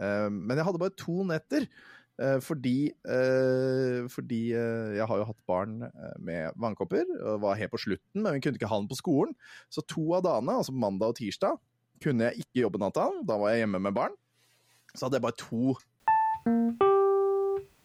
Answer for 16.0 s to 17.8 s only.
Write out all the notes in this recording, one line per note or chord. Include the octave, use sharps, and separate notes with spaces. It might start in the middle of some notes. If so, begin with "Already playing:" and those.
A5
A#3
G4